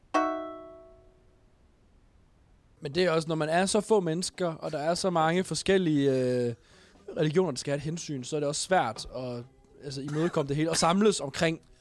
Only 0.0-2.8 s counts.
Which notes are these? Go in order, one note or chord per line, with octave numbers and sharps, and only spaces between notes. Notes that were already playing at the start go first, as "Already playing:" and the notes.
D#4 F#4 E5